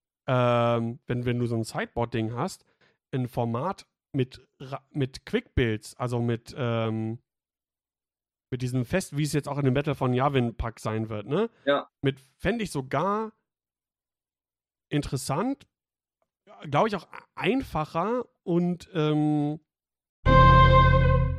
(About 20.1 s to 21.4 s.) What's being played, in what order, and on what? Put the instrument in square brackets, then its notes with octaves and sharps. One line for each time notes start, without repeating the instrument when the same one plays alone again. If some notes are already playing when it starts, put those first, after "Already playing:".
[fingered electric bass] F1 E2 C3 [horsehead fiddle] C5